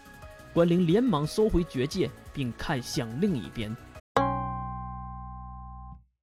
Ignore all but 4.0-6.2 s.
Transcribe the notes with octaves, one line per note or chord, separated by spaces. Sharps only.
B1 C#4 G5 C6